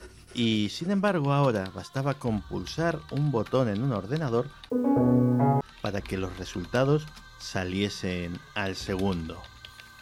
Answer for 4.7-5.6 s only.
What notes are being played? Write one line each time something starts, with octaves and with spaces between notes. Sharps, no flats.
B3
C#4
B2 B3
C#3 C#4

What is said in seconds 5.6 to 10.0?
para que los resultados saliesen al segundo.